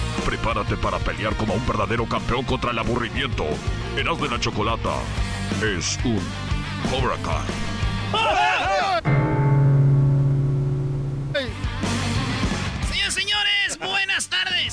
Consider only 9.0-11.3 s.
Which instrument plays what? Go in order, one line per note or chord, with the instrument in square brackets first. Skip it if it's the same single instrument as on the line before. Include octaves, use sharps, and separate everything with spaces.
[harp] D#1 B1 C#3 A3 F#4 C5